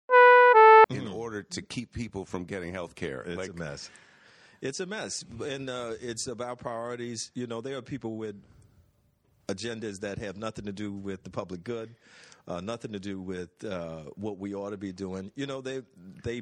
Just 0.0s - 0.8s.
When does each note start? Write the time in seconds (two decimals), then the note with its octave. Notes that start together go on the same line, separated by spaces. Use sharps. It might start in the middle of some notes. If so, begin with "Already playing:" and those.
0.12 B4
0.54 A4